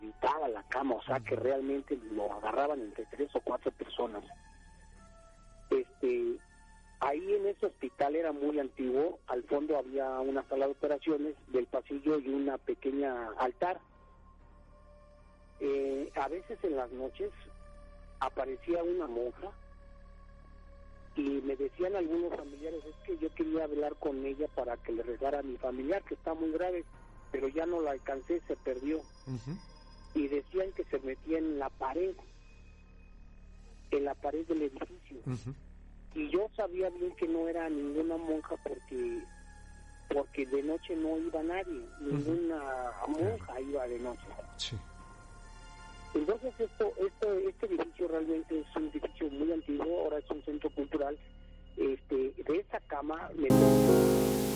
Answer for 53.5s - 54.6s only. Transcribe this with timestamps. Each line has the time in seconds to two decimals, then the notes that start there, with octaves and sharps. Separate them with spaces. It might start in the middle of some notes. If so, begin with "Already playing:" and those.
Already playing: C2 C3 D#3 G#3 C4 G#4 C5
53.61 G#4 C5
53.87 F#4 A#4